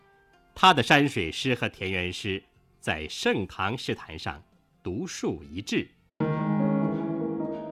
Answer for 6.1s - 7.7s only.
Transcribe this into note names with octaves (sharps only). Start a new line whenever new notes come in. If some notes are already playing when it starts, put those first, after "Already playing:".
D#3
G#3
C#4
E3
E3
A#3
D#4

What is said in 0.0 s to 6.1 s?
他的山水诗和田园诗。在盛唐诗坛上独树一帜，